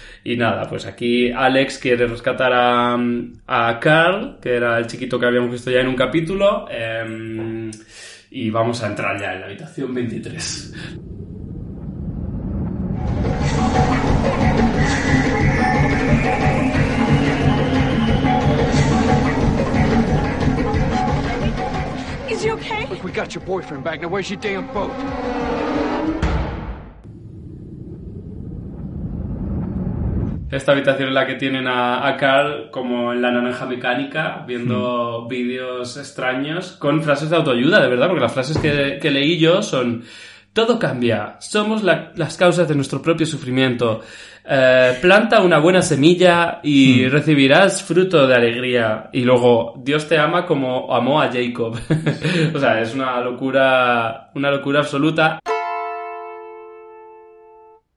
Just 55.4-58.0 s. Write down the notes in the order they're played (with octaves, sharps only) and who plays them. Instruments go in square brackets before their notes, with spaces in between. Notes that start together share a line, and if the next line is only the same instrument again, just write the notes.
[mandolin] F4 A4 B5